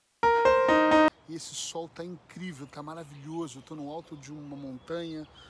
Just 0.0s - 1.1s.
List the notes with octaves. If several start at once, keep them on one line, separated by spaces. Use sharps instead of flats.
A#4
C5
D#4
D#4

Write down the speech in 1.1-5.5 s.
e esse sol tá incrível, tá maravilhoso. Eu tô no alto de uma montanha,